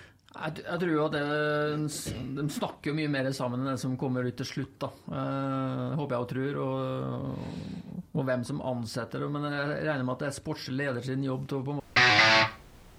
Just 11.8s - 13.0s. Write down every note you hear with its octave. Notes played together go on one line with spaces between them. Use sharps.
B2
G#2
A2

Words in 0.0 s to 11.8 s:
Jeg, jeg tror jo at De snakker mye mer sammen enn det som kommer ut til slutt. da. Eh, håper jeg og tror. Og, og hvem som ansetter. Men jeg regner med at det er sportslig leder sin jobb til å på en